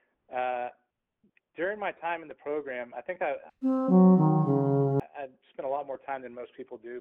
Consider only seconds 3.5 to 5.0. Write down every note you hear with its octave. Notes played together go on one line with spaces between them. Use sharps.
C4
F#3
D#3
C#3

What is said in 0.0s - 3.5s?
uh, during my time in the program, I think I,